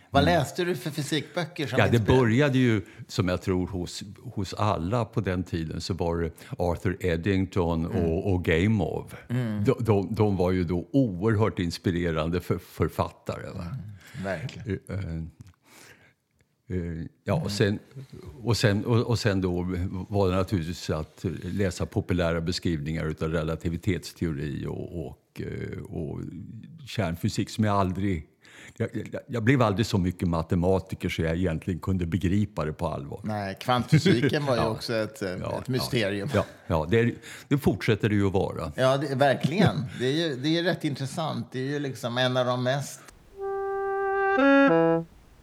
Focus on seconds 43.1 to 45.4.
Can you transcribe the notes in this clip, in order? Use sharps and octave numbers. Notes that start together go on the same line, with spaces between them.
G4
C4
C#4
E3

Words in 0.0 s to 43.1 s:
Vad läste du för fysikböcker? Som Ja, det började ju, som jag tror hos, hos alla på den tiden, så var det Arthur Eddington och, och Gameov. De, de, de var ju då oerhört inspirerande för, författare. Verkligen. Eh, Ja, och sen, och, sen, och, sen då var det naturligtvis att läsa populära beskrivningar av relativitetsteori och, och, eh, och kärnfysik som jag aldrig... Jag, jag, blev aldrig så mycket matematiker så jag egentligen kunde begripa det på allvar. Nej, kvantfysiken var ju Ja. också ett, Ja, ett mysterium. Ja, ja det, är- det fortsätter det ju att vara. Ja, det, verkligen. Det är ju det är rätt intressant. Det är ju liksom en av de mest...